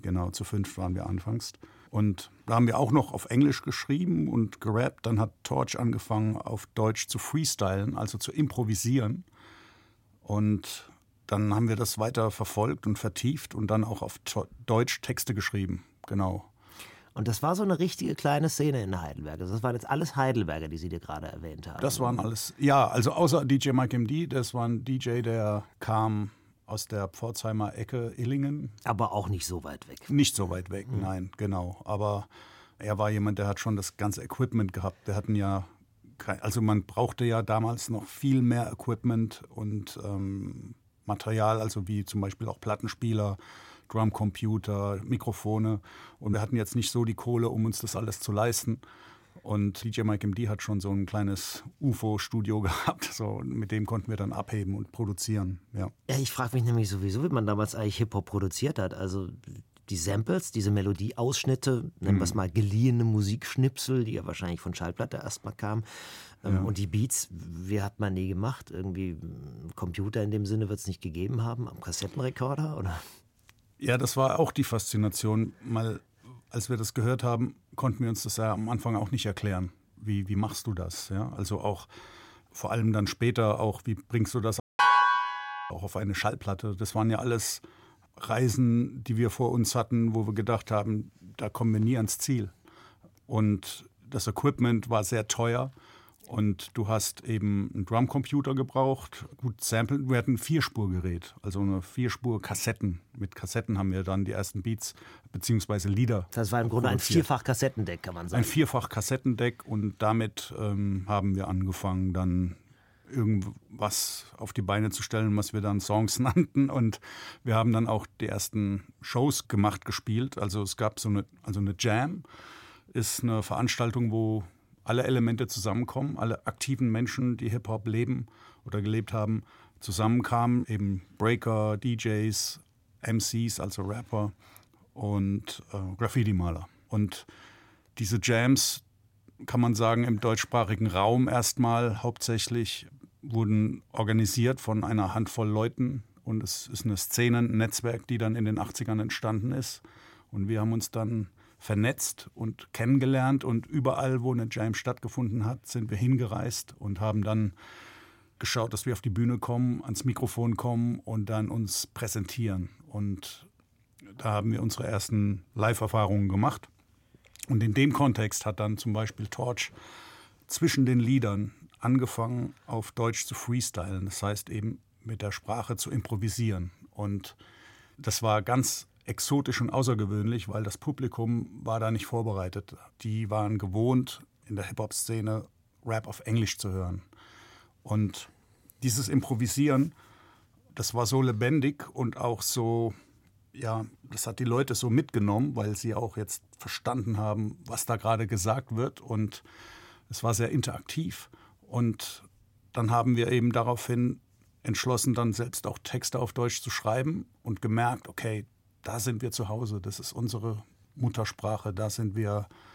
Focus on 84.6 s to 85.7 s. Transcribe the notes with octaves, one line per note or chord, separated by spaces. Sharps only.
G#5 A#5 B5 C#6 F#6 G6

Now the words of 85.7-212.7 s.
auch auf eine Schallplatte? Das waren ja alles Reisen, die wir vor uns hatten, wo wir gedacht haben, da kommen wir nie ans Ziel. Und das Equipment war sehr teuer. Und du hast eben einen Drumcomputer gebraucht, gut samplen. Wir hatten ein Vierspurgerät, also eine Vierspur-Kassetten. Mit Kassetten haben wir dann die ersten Beats beziehungsweise Lieder. Das war im Grunde ein Vierfach-Kassettendeck, kann man sagen. Ein Vierfach-Kassettendeck und damit ähm, haben wir angefangen, dann irgendwas auf die Beine zu stellen, was wir dann Songs nannten. Und wir haben dann auch die ersten Shows gemacht, gespielt. Also es gab so eine, also eine Jam, ist eine Veranstaltung, wo alle Elemente zusammenkommen, alle aktiven Menschen, die Hip-Hop leben oder gelebt haben, zusammenkamen, eben Breaker, DJs, MCs, also Rapper und äh, Graffiti-Maler. Und diese Jams, kann man sagen, im deutschsprachigen Raum erstmal hauptsächlich wurden organisiert von einer Handvoll Leuten und es ist eine Szene, ein Netzwerk, die dann in den 80ern entstanden ist. Und wir haben uns dann vernetzt und kennengelernt und überall, wo eine Jam stattgefunden hat, sind wir hingereist und haben dann geschaut, dass wir auf die Bühne kommen, ans Mikrofon kommen und dann uns präsentieren. Und da haben wir unsere ersten Live-Erfahrungen gemacht. Und in dem Kontext hat dann zum Beispiel Torch zwischen den Liedern angefangen, auf Deutsch zu freestylen. Das heißt eben mit der Sprache zu improvisieren. Und das war ganz exotisch und außergewöhnlich, weil das Publikum war da nicht vorbereitet. Die waren gewohnt, in der Hip-Hop-Szene Rap auf Englisch zu hören. Und dieses Improvisieren, das war so lebendig und auch so ja, das hat die Leute so mitgenommen, weil sie auch jetzt verstanden haben, was da gerade gesagt wird. Und es war sehr interaktiv. Und dann haben wir eben daraufhin entschlossen, dann selbst auch Texte auf Deutsch zu schreiben und gemerkt, okay, da sind wir zu Hause, das ist unsere Muttersprache, da sind wir